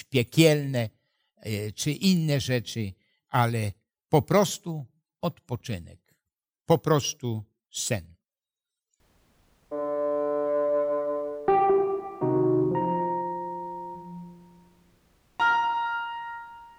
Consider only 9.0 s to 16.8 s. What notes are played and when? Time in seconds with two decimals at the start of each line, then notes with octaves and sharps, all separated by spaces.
9.72 D3
11.48 G4
12.21 C3 D#3 D#4 F#4
12.71 F3 A#5
15.40 A#5 F6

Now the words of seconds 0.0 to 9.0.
piekielne e, czy inne rzeczy, ale po prostu odpoczynek, po prostu sen.